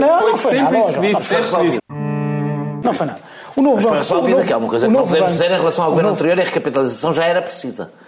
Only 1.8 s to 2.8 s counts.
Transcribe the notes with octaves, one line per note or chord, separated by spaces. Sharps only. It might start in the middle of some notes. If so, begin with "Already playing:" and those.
D3 G#3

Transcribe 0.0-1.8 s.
Não, foi, não foi sempre nada, isso que disse.